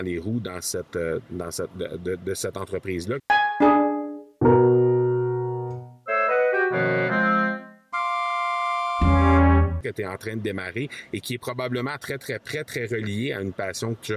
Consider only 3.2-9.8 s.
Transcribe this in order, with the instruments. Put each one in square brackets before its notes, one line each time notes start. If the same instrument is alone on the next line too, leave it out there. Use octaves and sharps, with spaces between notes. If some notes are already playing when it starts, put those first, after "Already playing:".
[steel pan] G#5
D4 G#4
[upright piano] B2 A#4
[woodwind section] A3 C5 C#5 E6
B4 D#5 F#5
F#4 G4 G5
F#2 B2 D#3 F3 A#3 B3
F3 G#3 C4
[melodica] F5 C6 D6
[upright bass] E2 [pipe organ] G3 C#4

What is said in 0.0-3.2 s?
les roues dans cette dans cette de, de cette entreprise là